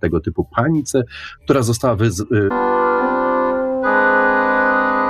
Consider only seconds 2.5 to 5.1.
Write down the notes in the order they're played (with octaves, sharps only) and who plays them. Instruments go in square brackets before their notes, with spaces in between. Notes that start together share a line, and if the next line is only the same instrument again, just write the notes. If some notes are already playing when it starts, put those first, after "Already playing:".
Already playing: [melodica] G3 D4 F4 [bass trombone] B3
[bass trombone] C4
[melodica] G#3 D4 G#4 B4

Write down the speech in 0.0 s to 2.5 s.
tego typu panice, która została y,